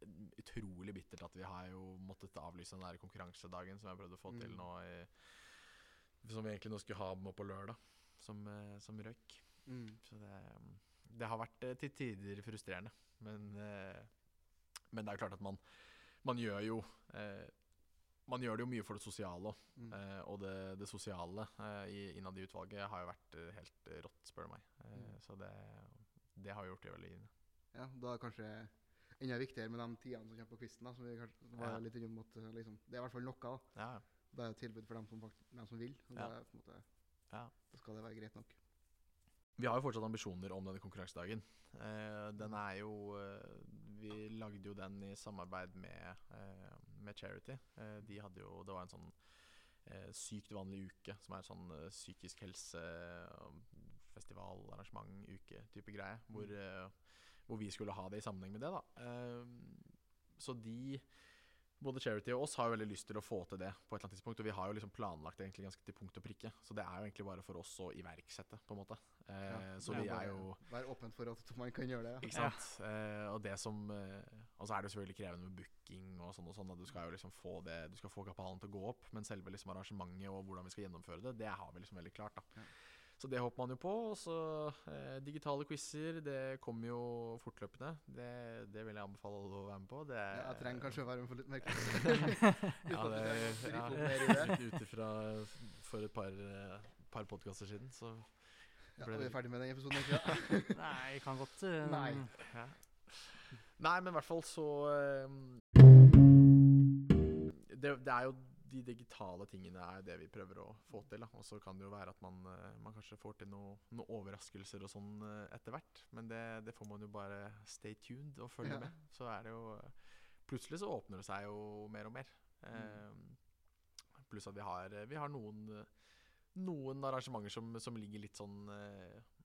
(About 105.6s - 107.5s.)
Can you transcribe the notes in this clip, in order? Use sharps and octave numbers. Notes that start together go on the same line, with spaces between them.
C3 D#3
C#3
D#2